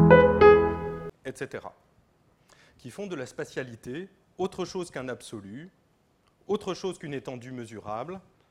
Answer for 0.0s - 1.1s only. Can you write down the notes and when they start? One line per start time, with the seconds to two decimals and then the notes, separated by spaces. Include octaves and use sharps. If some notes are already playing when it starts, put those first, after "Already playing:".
Already playing: E2 E3 G#3
0.11 B4
0.41 G#4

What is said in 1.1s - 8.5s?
etc., qui font de la spatialité autre chose qu'un absolu, autre chose qu'une étendue mesurable,